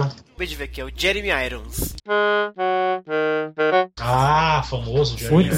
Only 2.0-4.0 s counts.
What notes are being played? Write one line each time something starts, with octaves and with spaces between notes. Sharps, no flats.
G#3
F#3
D#3
D#3
F#3